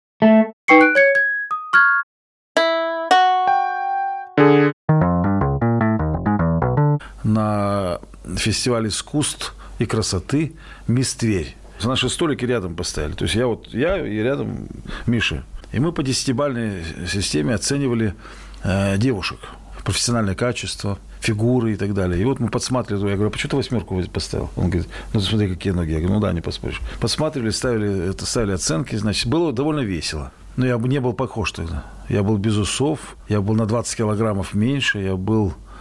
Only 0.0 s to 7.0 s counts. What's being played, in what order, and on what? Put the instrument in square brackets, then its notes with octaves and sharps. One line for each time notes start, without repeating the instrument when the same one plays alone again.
[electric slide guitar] A3
[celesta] D#4 B4 G5 C#6 C7 C#7
F#6 D7
C#5 G#6 C#7
G#6
D#6
C#6 F6 F#6 G#6
[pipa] E4
F#4
[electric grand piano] G5
D3 G#4
[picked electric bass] D#3
F2
G2
C#2
A#2
A2
D#2
F1
G#2
E2
B1
D3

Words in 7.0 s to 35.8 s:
на фестиваль искусств и красоты «Мисс Тверь». Наши столики рядом поставили. То есть я вот я и рядом Миша. И мы по десятибальной системе оценивали э, девушек. Профессиональное качество, фигуры и так далее. И вот мы подсматривали, я говорю, а почему ты восьмерку поставил? Он говорит, ну смотри, какие ноги. Я говорю, ну да, не поспоришь. Подсматривали, ставили, это, ставили оценки, значит, было довольно весело. Но я не был похож тогда. Я был без усов, я был на 20 килограммов меньше, я был